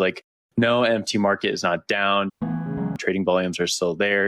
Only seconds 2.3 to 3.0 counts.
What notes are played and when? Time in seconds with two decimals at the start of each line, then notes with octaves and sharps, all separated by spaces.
2.42 E3 A3 B3
2.66 C#3
2.77 F#3 G#3